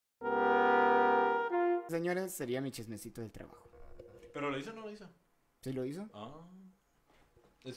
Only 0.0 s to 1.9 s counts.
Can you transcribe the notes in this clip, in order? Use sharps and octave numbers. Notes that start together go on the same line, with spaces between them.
C#2 B3 G4 A#4
F4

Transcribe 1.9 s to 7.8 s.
señores sería mi chismecito del trabajo. ¿Pero lo hizo o no lo hizo? ¿Sí lo hizo? Ah. Es